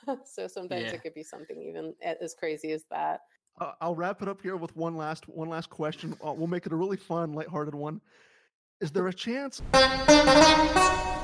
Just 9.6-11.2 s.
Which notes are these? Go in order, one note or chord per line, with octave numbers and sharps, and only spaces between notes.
C4
D4
C4
D4
D#4
F#4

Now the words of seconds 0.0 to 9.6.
so sometimes yeah. it could be something even as crazy as that uh, I'll wrap it up here with one last one last question. Uh, we'll make it a really fun, lighthearted one. Is there a chance